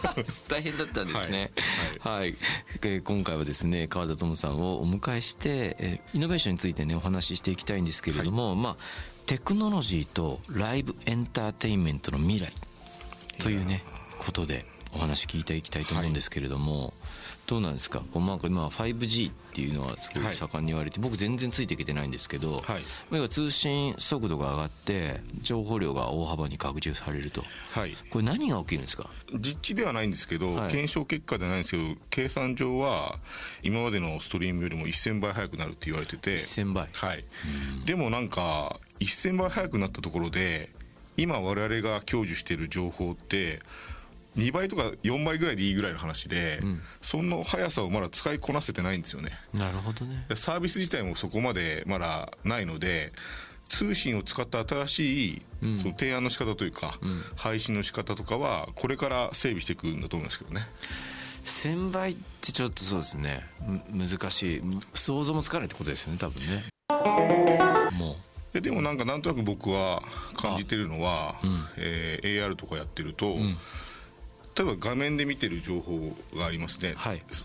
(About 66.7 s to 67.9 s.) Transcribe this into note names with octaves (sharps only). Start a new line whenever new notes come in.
D4
G#3
E3
F3
E3
F#4
A4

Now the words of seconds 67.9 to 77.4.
もう。ででもなんかなんとなく僕は感じてるのは、えー AR とかやってると、例えば画面で見てる情報がありますね、はい。